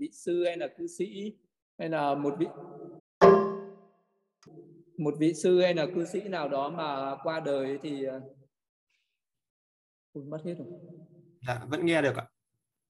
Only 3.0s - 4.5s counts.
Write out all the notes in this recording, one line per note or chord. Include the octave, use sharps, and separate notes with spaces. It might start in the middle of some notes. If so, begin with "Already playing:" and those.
F3 G#3 A#3 G4 C5 C#5